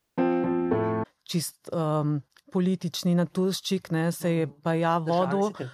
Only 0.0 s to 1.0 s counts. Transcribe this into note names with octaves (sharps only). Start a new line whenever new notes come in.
F3 C4
F3 C4
A2 A3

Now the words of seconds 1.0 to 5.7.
čist um, politični naturščik, ne, se je pa ja vodil.